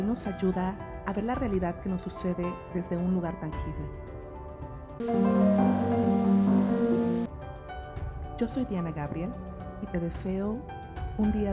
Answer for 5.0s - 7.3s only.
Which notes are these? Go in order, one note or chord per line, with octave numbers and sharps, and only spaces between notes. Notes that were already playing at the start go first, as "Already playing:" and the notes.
Already playing: A#3
F5
G3
C5
G2
D#5
G1 G5
A#3
F5
G3
G2
G1
A#3
F3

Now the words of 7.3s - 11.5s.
Yo soy Diana Gabriel y te deseo un día